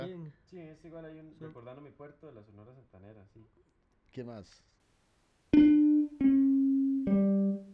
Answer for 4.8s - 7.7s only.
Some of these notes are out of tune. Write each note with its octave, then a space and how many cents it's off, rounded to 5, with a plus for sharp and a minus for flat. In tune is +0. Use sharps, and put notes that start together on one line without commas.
D4 +30
C#4 -40
G3 +5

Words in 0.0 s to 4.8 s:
también. Sí, es igual hay un recordando mi puerto de la Sonora Santanera, sí. ¿Qué más?